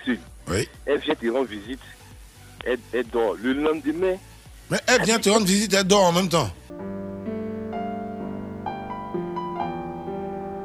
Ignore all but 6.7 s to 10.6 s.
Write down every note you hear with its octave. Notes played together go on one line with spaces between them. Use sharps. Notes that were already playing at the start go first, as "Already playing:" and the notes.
Already playing: F3 D4
G2
A3
G2 F5
G1
G1 G5
B5
F3
B5
F5
E2 G5
G3